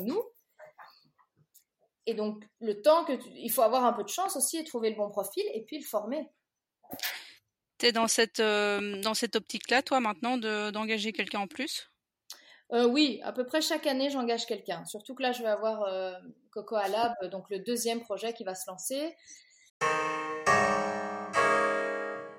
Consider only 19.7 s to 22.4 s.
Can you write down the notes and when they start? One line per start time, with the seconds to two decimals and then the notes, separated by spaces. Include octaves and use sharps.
19.81 D#3 C4 A4
20.46 G#2 G3 C#5 D5 E5 A#5
21.34 G#3 A#3 C#4 D#4 E4